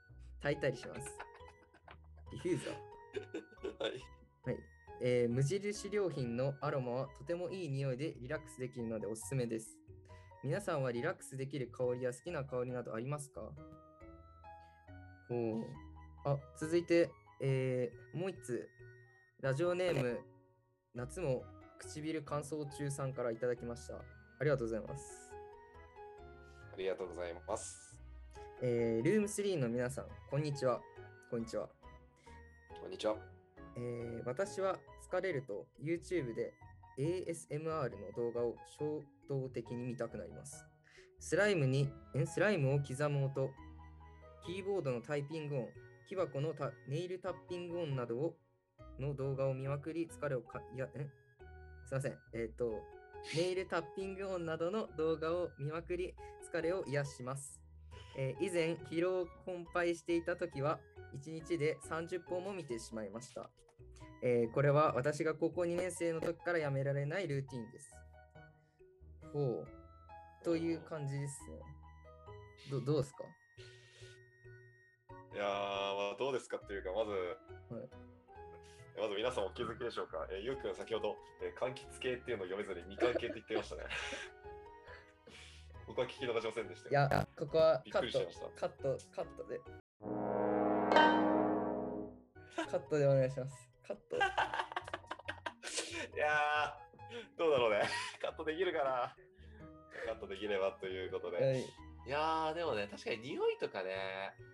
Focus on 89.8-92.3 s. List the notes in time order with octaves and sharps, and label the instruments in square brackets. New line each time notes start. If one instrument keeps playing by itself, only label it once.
[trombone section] B1 G#2
[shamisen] G3 D#4